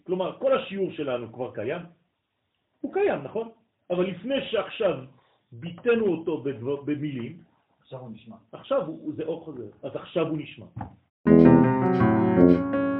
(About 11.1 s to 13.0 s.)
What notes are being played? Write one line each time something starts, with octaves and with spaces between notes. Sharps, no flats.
E2 G#3
C3
C3
F#3
A2
F#3
F2 C#4
C#4
C#4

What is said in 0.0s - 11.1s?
כלומר, כל השיעור שלנו כבר קיים. הוא קיים, נכון? אבל לפני שעכשיו ביטנו אותו בדבר, במילים, עכשיו הוא נשמע. עכשיו הוא, זה אור חוזר, אז עכשיו הוא נשמע.